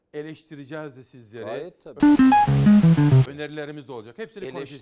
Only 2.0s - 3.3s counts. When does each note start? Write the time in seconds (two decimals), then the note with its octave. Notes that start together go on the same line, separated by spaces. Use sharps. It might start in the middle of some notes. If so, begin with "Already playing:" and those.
2.03 D4
2.19 C4
2.32 G#5
2.47 C#2
2.66 G#3
2.83 E3
2.97 D3
3.12 C3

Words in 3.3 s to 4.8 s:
Önerilerimiz de olacak. Hepsini konuşacağız.